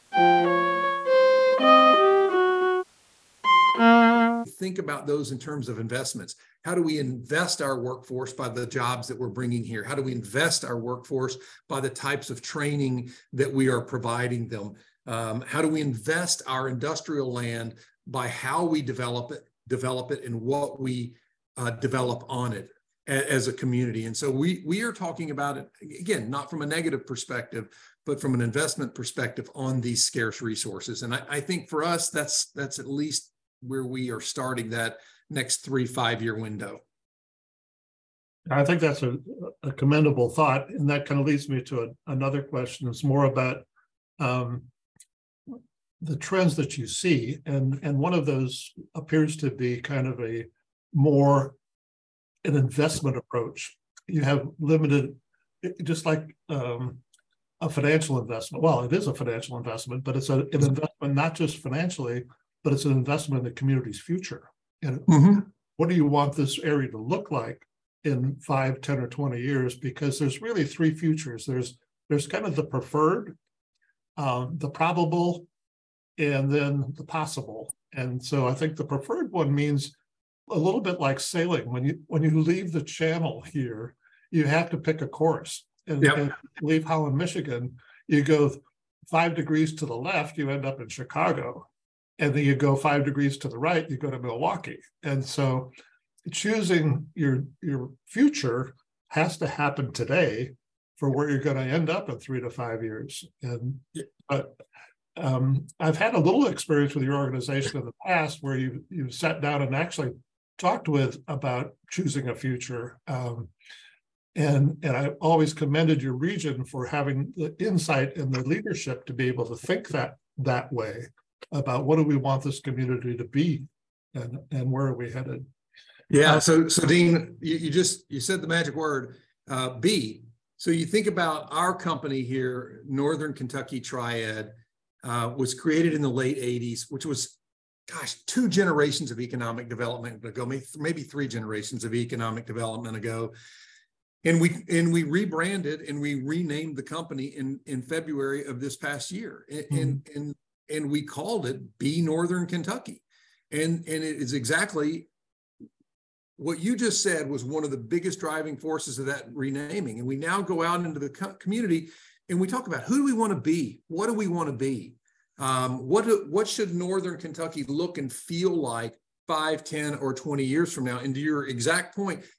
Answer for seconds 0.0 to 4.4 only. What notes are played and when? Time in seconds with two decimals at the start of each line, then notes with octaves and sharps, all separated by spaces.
0.14 F3 G5
0.48 C#5
1.07 C5
1.60 C4 D#5
1.97 G4
2.31 F#4
3.46 C6
3.78 A#3